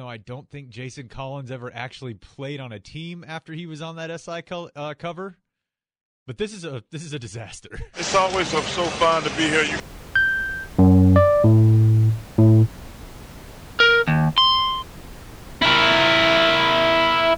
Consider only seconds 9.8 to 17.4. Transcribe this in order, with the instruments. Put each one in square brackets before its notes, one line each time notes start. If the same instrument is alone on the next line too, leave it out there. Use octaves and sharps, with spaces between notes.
[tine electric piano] G6
F#2
D5
A2
A2
[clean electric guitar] A#4
D#2
C6
[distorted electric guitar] E4 A#4